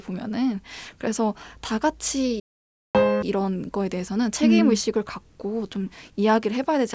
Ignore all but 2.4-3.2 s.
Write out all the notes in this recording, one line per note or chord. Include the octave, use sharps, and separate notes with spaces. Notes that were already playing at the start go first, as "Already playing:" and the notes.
G#3 C5